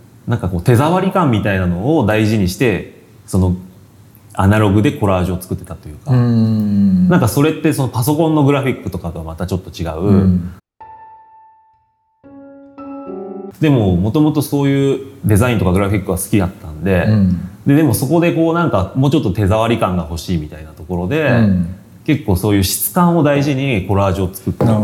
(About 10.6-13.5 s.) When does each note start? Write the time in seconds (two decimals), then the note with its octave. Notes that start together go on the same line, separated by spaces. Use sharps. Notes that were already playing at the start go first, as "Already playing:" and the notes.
10.81 A5
12.24 C#4
12.78 C#4 E6
13.07 G3 G#3 F#4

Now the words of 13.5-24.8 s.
でももともとそういうデザインとかグラフィックは好きだったんで,、うんででもそこでこうなんかもうちょっと手触り感が欲しいみたいなところで、うん。結構そういう質感を大事にコラージュを作